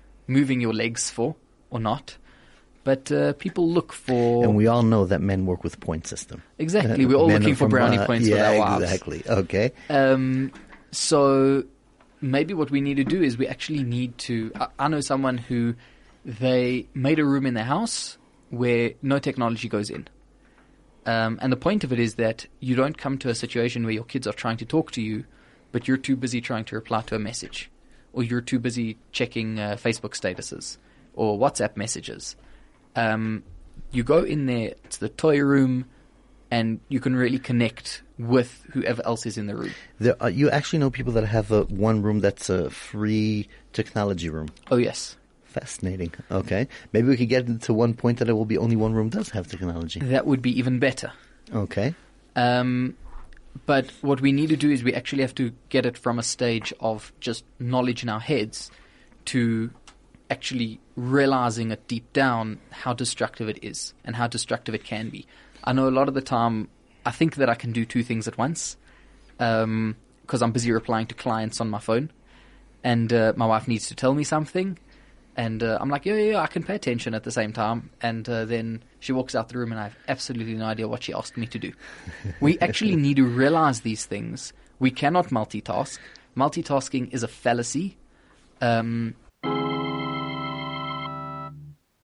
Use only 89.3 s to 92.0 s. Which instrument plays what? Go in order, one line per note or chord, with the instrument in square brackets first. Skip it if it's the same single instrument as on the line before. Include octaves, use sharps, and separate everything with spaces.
[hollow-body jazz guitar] D2 E3 G#4 [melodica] G3 E5 E6 [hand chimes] C4 [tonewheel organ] C6